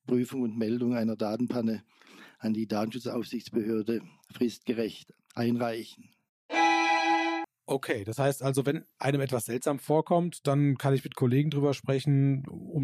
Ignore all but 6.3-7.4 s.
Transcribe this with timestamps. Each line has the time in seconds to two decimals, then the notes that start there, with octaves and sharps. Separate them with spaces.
6.52 E4 G5 G#5 B6